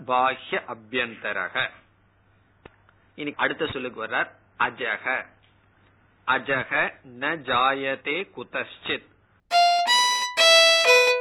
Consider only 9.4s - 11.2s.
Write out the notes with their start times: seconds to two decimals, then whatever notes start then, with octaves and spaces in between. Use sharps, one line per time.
9.51 F5
9.87 B5
10.37 E5
10.86 B4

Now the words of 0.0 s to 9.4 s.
பாஹ்ய அபியந்தரக இனி அடுத்த சொல்லுக்கு வர்றார். அஜக அஜக ந ஜாயதே குதச்சித்